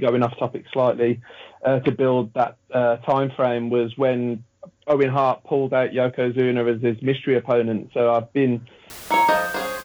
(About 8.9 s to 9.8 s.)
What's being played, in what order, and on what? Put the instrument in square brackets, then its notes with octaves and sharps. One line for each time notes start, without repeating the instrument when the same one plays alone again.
[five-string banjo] E4 C#5 [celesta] A#5 C#7
[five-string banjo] F3 A4 D#5 [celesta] G6
[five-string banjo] C#4 G#4 C5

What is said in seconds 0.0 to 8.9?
going off topic slightly, uh, to build that uh, time frame was when Owen Hart pulled out Yokozuna as his mystery opponent. So I've been